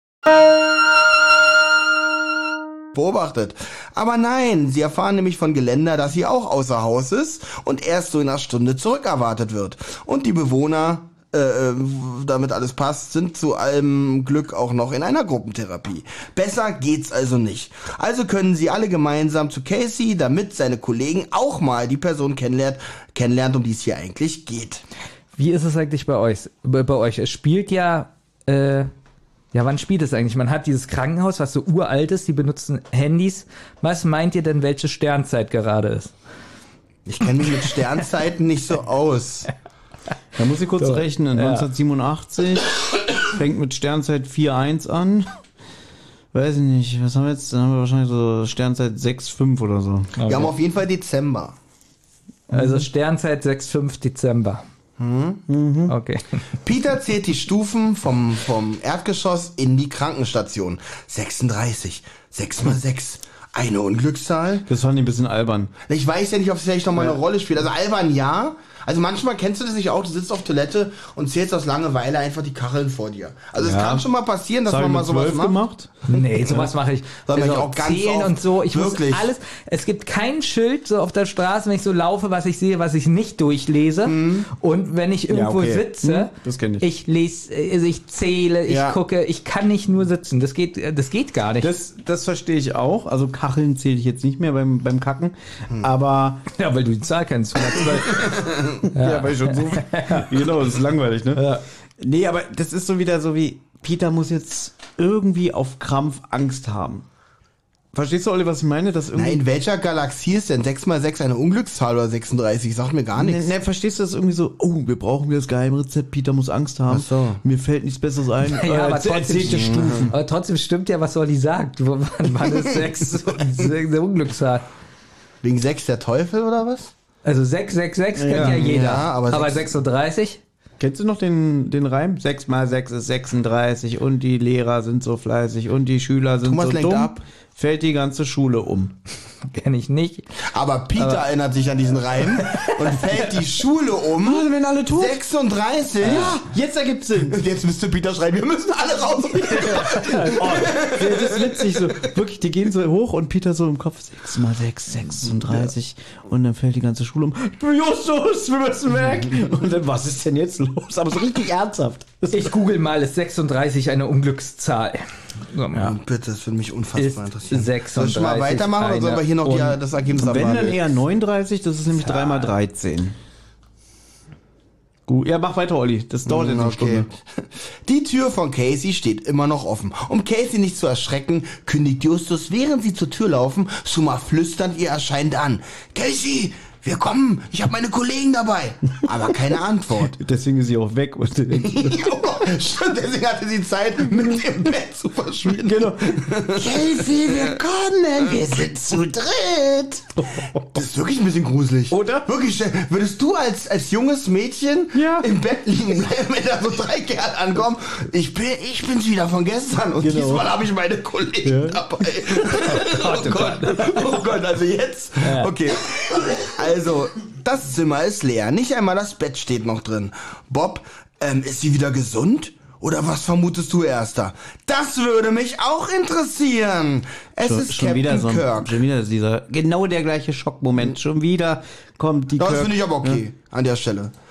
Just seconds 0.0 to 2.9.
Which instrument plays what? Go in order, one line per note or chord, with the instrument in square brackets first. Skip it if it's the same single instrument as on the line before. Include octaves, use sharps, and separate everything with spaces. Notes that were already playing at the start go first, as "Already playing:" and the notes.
[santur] D#4 [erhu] F6